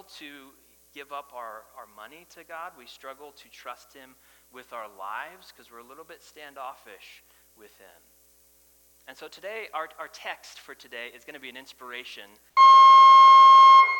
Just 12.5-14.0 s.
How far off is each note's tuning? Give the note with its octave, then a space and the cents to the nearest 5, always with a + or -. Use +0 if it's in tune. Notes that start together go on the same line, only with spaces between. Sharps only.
C6 +40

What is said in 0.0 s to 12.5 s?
to give up our, our money to God. We struggle to trust Him with our lives because we're a little bit standoffish with Him. And so today, our, our text for today is going to be an inspiration